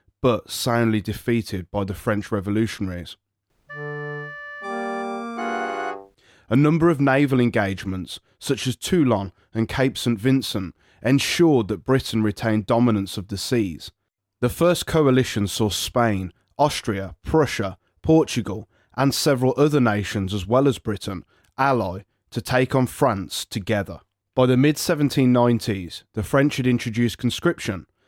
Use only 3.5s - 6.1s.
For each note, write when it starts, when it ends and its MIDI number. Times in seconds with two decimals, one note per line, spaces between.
3.69 4.28 50
3.69 5.02 74
4.63 5.21 55
4.63 5.73 58
4.63 5.37 86
5.37 6.02 43
5.37 5.90 65
5.37 5.93 66
5.37 5.93 68
5.37 5.90 78
5.37 5.90 90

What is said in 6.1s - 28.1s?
A number of naval engagements, such as Toulon and Cape St. Vincent, ensured that Britain retained dominance of the seas. The first coalition saw Spain, Austria, Prussia, Portugal, and several other nations, as well as Britain, ally to take on France together. By the mid 1790s, the French had introduced conscription,